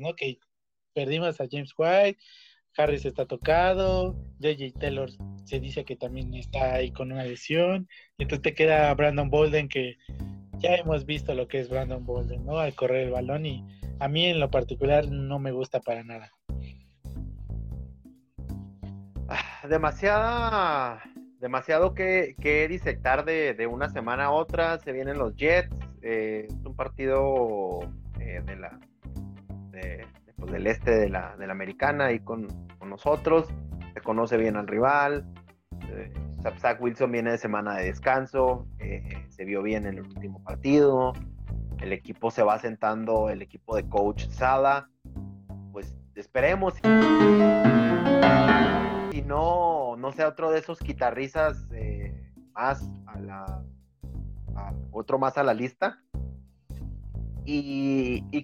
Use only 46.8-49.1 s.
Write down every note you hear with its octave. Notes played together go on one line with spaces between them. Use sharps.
A3
D#4
G#3
E5
A#2
F3
C#4
C2
D#2
G3